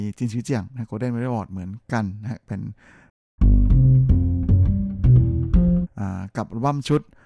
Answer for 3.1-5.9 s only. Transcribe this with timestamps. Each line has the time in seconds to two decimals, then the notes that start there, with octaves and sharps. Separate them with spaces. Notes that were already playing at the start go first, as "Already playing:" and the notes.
3.41 G1
3.70 C3
4.09 F2
4.49 F#2
4.65 G3
5.04 B2
5.16 E2
5.54 F3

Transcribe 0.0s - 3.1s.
金曲奖 นะ Golden Melody Awards เหมือนกันนะเป็น